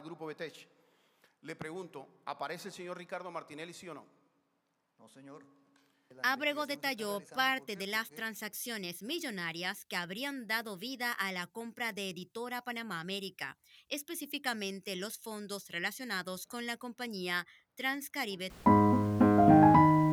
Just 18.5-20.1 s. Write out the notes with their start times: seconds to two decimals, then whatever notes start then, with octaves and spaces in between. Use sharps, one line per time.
18.66 G#2 B5
18.93 G#2
19.20 G#2
19.38 F5
19.48 D#3 G5
19.63 G#5
19.74 D#3 B5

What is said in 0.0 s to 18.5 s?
grupo Betech, le pregunto, ¿aparece el señor Ricardo Martinelli, sí o no? No, señor. Abrego detalló parte de las transacciones millonarias que habrían dado vida a la compra de Editora Panamá América, específicamente los fondos relacionados con la compañía Transcaribe